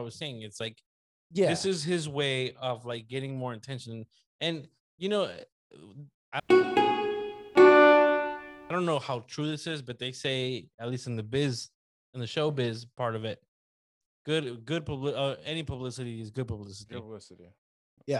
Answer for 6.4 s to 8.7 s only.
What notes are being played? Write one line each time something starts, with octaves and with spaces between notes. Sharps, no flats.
F#4
G#4
D4 F#4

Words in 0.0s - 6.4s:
I was saying. It's like Yeah. this is his way of like getting more attention, and you know, I